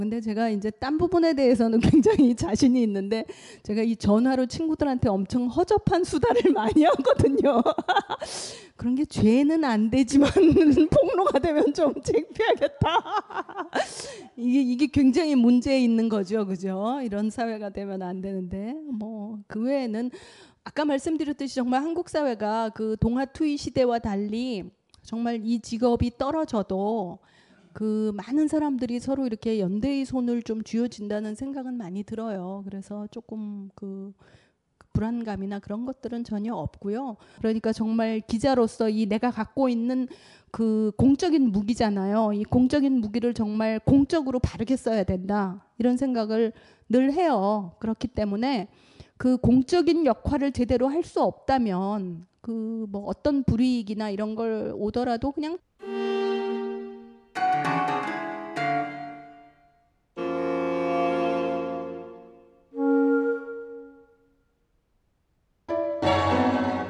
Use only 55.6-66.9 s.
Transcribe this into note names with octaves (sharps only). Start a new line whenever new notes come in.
A#3 G4
F#2 A2 F#3 F#5
D3
F2 C#3 E3 C#4 D4 F#4
C#3 C4 D4 G#4
G#3 E4
F#2 D3 A#3 F5
F#2 F3 A#3
C#4 A#4
E4 D5
F#1 G2 C#5
F#3 B3 C4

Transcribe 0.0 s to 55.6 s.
근데 제가 이제 딴 부분에 대해서는 굉장히 자신이 있는데 제가 이 전화로 친구들한테 엄청 허접한 수다를 많이 하거든요. 그런 게 죄는 안 되지만 폭로가 되면 좀 창피하겠다. 이게 이게 굉장히 문제 있는 거죠, 그죠? 이런 사회가 되면 안 되는데 뭐 그 외에는 아까 말씀드렸듯이 정말 한국 사회가 그 동화 투이 시대와 달리 정말 이 직업이 떨어져도 그 많은 사람들이 서로 이렇게 연대의 손을 좀 쥐어진다는 생각은 많이 들어요. 그래서 조금 그 불안감이나 그런 것들은 전혀 없고요. 그러니까 정말 기자로서 이 내가 갖고 있는 그 공적인 무기잖아요. 이 공적인 무기를 정말 공적으로 바르게 써야 된다. 이런 생각을 늘 해요. 그렇기 때문에 그 공적인 역할을 제대로 할 수 없다면 그 뭐 어떤 불이익이나 이런 걸 오더라도 그냥